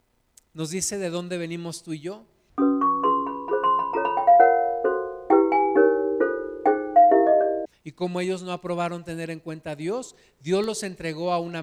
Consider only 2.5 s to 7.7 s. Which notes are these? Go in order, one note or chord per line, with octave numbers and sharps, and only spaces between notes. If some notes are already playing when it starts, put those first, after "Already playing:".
C#4 F#4 B4 D#6
C#6
F4 G#4 B4 C6
B5
F4 G#4 C5 B5
C6
B5
F4 A4 C#5 A#5
B5
G5
F5
F4 A#4 C#5 F#5
F#4 A4 C5
E4 G4 B4 G5
G#5
D#4 G4 A#4 C#5
F4 A4 C5
D#4 G#4 C5 G5
F5
E4 G4 A#4 E5
D#5
D5